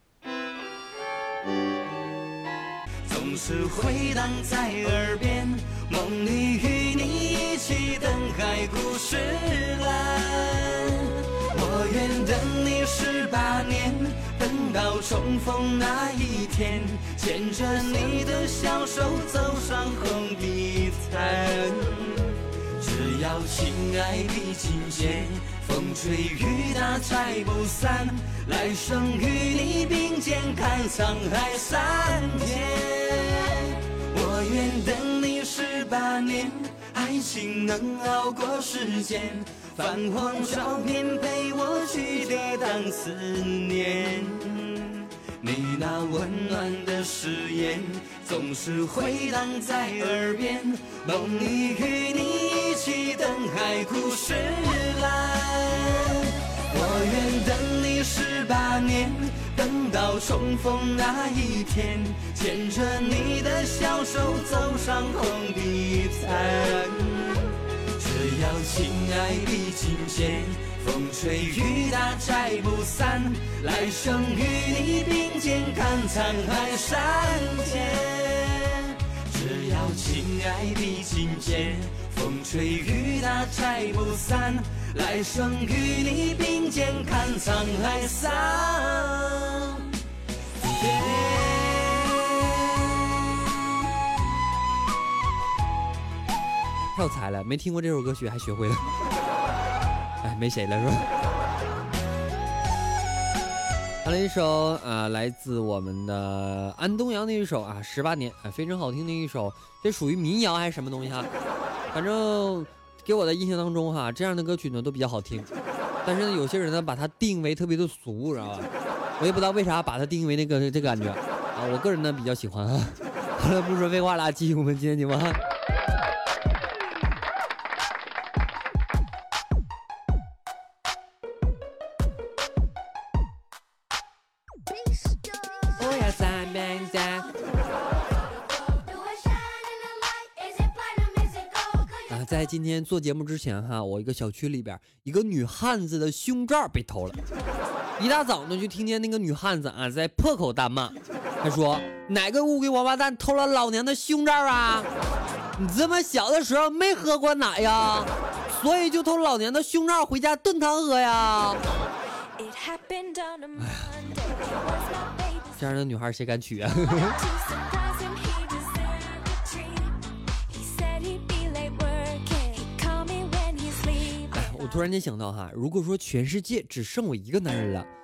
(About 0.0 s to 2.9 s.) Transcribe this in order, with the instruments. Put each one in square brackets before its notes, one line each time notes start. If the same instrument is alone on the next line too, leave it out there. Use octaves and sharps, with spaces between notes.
[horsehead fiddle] C4 [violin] E4 B4
[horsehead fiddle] G4 [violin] D6 F6
[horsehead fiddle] A4 G5 [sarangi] C#5
[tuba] G2 [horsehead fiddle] F#4 G4 [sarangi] C#5 [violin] D5
[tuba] D#3 [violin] A5
[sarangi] F4 [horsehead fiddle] G#5 B5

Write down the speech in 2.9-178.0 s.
总是回荡在耳边，梦里与你一起等海枯石烂。我愿等你十八年，等到重逢那一天，牵着你的小手走上红地毯。只要亲爱比金坚。风吹雨打拆不散，来生与你并肩看沧海桑田。我愿等你十八年，爱情能熬过时间，泛黄照片陪我去抵挡思念。你那温暖的誓言总是回荡在耳边，梦里与你一起等海枯石烂。我愿等你十八年，等到重逢那一天，牵着你的小手走上红地毯。只要亲爱比金坚，风吹雨打拆不散，来生与你并肩看沧海桑田。只要情爱比金坚，风吹雨打拆不散。来生与你并肩看沧海桑田。太有才了，没听过这首歌曲还学会了。没谁了是吧？来了一首啊，来自我们的安东阳的一首啊，十八年啊，非常好听的一首。这属于民谣还是什么东西哈？反正。给我的印象当中，哈，这样的歌曲呢都比较好听，但是呢，有些人呢把它定为特别的俗，知道吧？我也不知道为啥把它定为那个这个感觉啊。我个人呢比较喜欢啊。好了，不说废话了，继续我们今天节目在今天做节目之前哈，我一个小区里边一个女汉子的胸罩被偷了。一大早呢，就听见那个女汉子啊在破口大骂，她说：“哪个乌龟王八蛋偷了老娘的胸罩啊？你这么小的时候没喝过奶呀？所以就偷老娘的胸罩回家炖汤喝呀？”哎呀，这样的女孩谁敢娶啊？突然间想到哈，如果说全世界只剩我一个男人了，